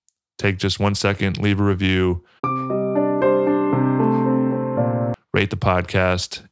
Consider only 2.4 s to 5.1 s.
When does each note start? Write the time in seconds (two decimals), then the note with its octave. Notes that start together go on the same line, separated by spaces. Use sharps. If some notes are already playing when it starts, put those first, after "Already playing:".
2.43 C3 D6
2.70 G3 D#5
2.95 D4 D5
3.21 G3 C5
3.47 D4
3.73 C3
3.99 A3
4.26 C4
4.52 C4
4.77 A#2 D5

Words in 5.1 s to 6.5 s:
rate the podcast.